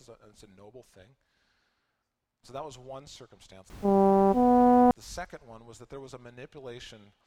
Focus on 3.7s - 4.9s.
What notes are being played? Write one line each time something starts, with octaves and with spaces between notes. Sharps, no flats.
G3
B3